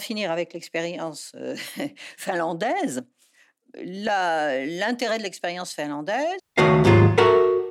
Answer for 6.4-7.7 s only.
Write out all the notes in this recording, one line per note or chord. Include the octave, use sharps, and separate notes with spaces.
C#2 D#3 A3 F#4 D#5 F5
D#2 G#2 F#3 G#3 F4
F#4 A4 A#4 E5 F#5